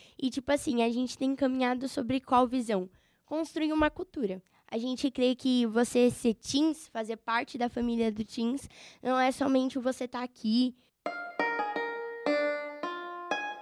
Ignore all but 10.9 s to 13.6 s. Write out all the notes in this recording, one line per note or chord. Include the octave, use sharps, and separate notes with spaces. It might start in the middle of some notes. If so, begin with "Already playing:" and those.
F5
A#4
G#4
A#4
D4
F4
G#5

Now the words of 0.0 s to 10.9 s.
E, tipo assim, a gente tem caminhado sobre qual visão? Construir uma cultura. A gente crê que você ser teens, fazer parte da família do teens, não é somente você estar aqui